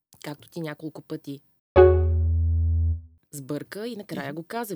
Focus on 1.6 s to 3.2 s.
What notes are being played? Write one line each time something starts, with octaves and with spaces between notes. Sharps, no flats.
E2 F#4 G#4 C#5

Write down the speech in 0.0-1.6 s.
Както ти няколко пъти